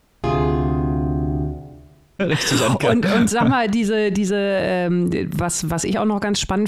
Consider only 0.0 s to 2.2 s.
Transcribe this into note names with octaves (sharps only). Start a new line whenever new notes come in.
D2 C3 F4 G#4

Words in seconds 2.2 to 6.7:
richtig und, und sag mal, diese, diese ähm, was, was ich auch noch ganz spannend